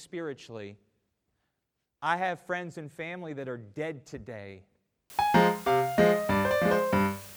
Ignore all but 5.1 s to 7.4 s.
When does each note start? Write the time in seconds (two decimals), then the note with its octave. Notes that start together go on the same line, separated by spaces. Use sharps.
5.19 G#5
5.34 F3 G#3 A#5
5.66 C3 F5
5.98 F3 G#3 D#5
6.29 G2 D5
6.45 C5
6.51 D5
6.61 F3 G#3
6.71 C5
6.93 G2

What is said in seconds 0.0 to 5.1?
spiritually. I have friends and family that are dead today